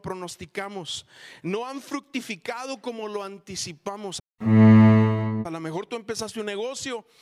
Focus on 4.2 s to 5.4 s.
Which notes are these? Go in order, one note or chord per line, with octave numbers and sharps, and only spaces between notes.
A2 A3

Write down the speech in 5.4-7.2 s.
A lo mejor tú empezaste un negocio